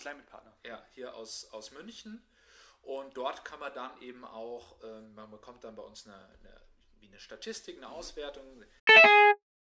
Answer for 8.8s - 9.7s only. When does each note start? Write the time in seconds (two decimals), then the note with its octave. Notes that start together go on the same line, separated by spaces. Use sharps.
8.89 A4
8.96 E5
9.04 G#4